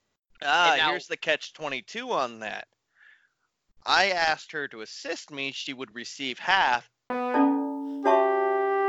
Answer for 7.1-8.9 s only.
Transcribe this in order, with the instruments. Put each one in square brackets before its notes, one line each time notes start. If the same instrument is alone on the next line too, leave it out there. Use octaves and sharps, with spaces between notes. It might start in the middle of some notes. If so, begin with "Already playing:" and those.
Already playing: [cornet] B3
[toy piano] C#4 E4 A4 D5 A5
[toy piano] F#4 C#5 E5 A5 C#6 [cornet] G4